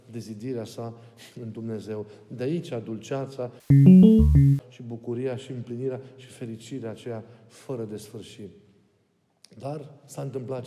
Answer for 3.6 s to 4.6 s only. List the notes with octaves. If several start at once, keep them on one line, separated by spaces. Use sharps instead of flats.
C#3
F#3
A3
D2
C#3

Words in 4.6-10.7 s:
și bucuria și împlinirea și fericirea aceea fără de sfârșit. Dar s-a întâmplat